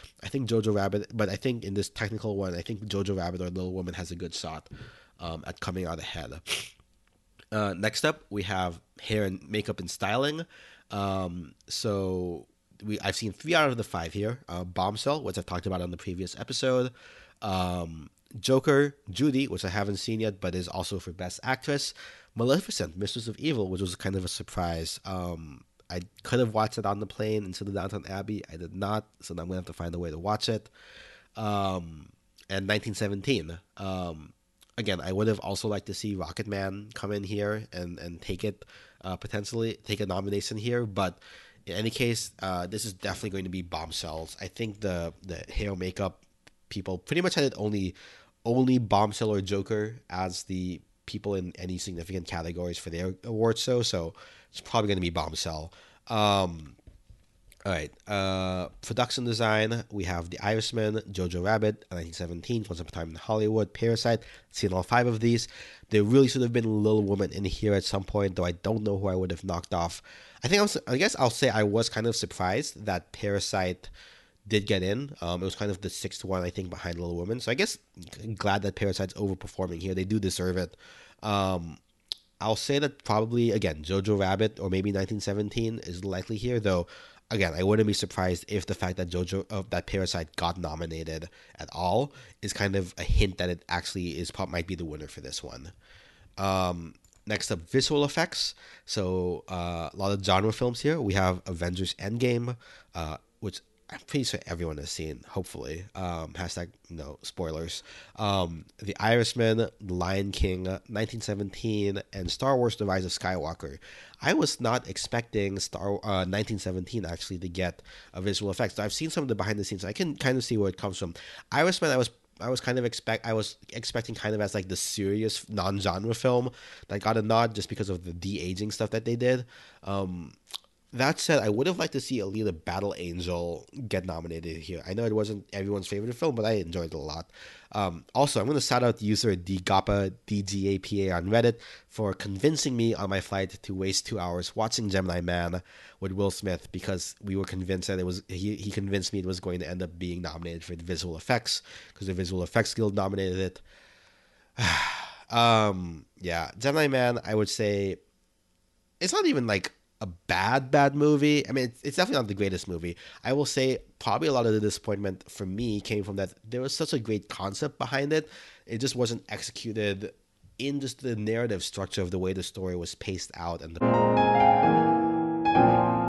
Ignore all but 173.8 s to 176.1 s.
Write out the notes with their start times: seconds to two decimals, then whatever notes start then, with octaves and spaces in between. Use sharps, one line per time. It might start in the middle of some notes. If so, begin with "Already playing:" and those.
Already playing: A#2 G#3 C4
173.94 A#5
174.17 G#5
174.35 F5
174.40 G5
174.63 E3 A#3 G#5
175.45 G#5
175.55 A#2 F3 C4 G5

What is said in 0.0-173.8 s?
I think Jojo Rabbit, but I think in this technical one, I think Jojo Rabbit or Little Woman has a good shot um, at coming out ahead. Uh, next up, we have hair and makeup and styling. Um, so we I've seen three out of the five here. Uh, Bombshell, which I've talked about on the previous episode. Um, Joker, Judy, which I haven't seen yet, but is also for Best Actress. Maleficent, Mistress of Evil, which was kind of a surprise. Um, I could have watched it on the plane into the Downton Abbey. I did not, so I'm gonna have to find a way to watch it. Um, and 1917. Um, again, I would have also liked to see Rocket Man come in here and and take it uh, potentially take a nomination here, but in any case, uh, this is definitely going to be bombshells. I think the the hair makeup people pretty much had it only only bombshell or Joker as the people in any significant categories for their award show. So it's probably going to be Bombshell. Um, all right. Uh, production design. We have The Irishman, Jojo Rabbit, 1917, Once Upon a Time in Hollywood, Parasite. Seen all five of these. There really should have been Little Woman in here at some point, though I don't know who I would have knocked off. I think I'm, I guess I'll say I was kind of surprised that Parasite did get in. Um, it was kind of the sixth one, I think, behind Little Women. So I guess glad that Parasite's overperforming here. They do deserve it. Um, I'll say that probably again Jojo Rabbit or maybe 1917 is likely here, though. Again, I wouldn't be surprised if the fact that Jojo uh, that Parasite got nominated at all is kind of a hint that it actually is pop might be the winner for this one. Um, next up, visual effects. So uh, a lot of genre films here. We have Avengers Endgame, uh, which I'm pretty sure everyone has seen, hopefully. Um, hashtag no spoilers. Um, the Irishman, The Lion King, 1917, and Star Wars: The Rise of Skywalker. I was not expecting Star uh, 1917 actually to get a visual effects. So I've seen some of the behind the scenes. So I can kind of see where it comes from. Irishman, I was I was kind of expect I was expecting kind of as like the serious non-genre film that got a nod just because of the de aging stuff that they did. Um, that said, I would have liked to see Alita Battle Angel get nominated here. I know it wasn't everyone's favorite film, but I enjoyed it a lot. Um, also, I'm going to shout out the user DGAPA, DGAPA on Reddit for convincing me on my flight to waste two hours watching Gemini Man with Will Smith because we were convinced that it was, he, he convinced me it was going to end up being nominated for the visual effects because the Visual Effects Guild nominated it. um, yeah, Gemini Man, I would say it's not even like a bad bad movie. I mean, it's, it's, definitely not the greatest movie. I will say probably a lot of the disappointment for me came from that there was such a great concept behind it. It just wasn't executed in just the narrative structure of the way the story was paced out and the